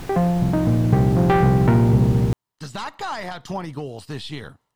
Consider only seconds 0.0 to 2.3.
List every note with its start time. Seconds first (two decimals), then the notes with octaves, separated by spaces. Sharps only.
0.09 G4
0.16 F3 F4
0.42 C2
0.53 D#4
0.67 A#2
0.92 C2 G4
1.17 F3
1.30 G4
1.43 C2
1.68 A#2 A#4
1.94 C2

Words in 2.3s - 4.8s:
Does that guy have 20 goals this year?